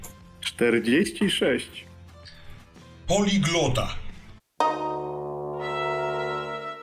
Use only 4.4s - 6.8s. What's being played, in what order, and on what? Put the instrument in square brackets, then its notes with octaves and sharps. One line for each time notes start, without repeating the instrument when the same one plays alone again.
[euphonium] D2 [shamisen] D#4
[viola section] A#4 E5